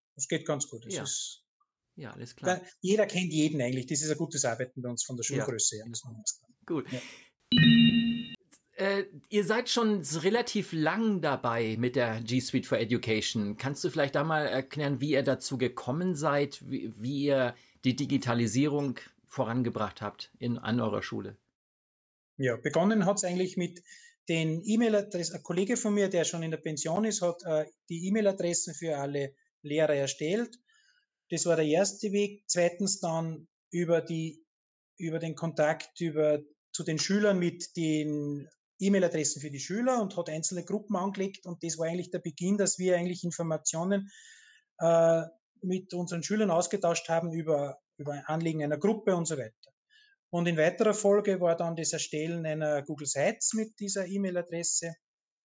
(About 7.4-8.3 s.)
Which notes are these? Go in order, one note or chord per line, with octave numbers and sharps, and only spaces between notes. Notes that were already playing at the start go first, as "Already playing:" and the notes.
B3
D#3
A#3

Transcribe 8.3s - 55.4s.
Äh, ihr seid schon relativ lang dabei mit der G Suite for Education. Kannst du vielleicht da mal erklären, wie ihr dazu gekommen seid, wie, wie ihr die Digitalisierung vorangebracht habt in, an eurer Schule? Ja, begonnen hat es eigentlich mit den E-Mail-Adressen. Ein Kollege von mir, der schon in der Pension ist, hat äh, die E-Mail-Adressen für alle Lehrer erstellt das war der erste Weg. Zweitens dann über die, über den Kontakt über, zu den Schülern mit den E-Mail-Adressen für die Schüler und hat einzelne Gruppen angelegt und das war eigentlich der Beginn, dass wir eigentlich Informationen äh, mit unseren Schülern ausgetauscht haben über, über Anliegen einer Gruppe und so weiter. Und in weiterer Folge war dann das Erstellen einer Google Sites mit dieser E-Mail-Adresse.